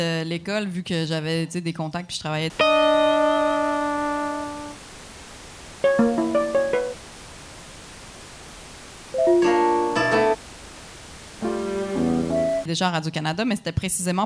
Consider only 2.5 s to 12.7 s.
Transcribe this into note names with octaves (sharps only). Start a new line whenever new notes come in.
D4 D#5
C#5
A#3
E4
D5
C#5
B4
C5 E5
F4
A#3 D4 C#5
B2 E4 D5
A3 B3 E4 A4
G3 A3 F4
E2 B3 C#4
C#4 E5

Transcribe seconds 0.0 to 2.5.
euh, l'école, vu que j'avais des contacts puis je travaillais